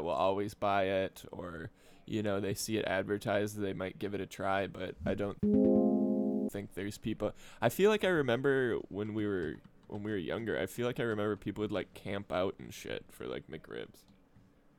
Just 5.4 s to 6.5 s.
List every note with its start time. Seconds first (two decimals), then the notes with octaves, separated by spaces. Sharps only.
5.43 G#3
5.54 C4
5.65 F4
5.75 A3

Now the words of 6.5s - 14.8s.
think there's people I feel like I remember when we were when we were younger I feel like I remember people would like camp out and shit for like McRibs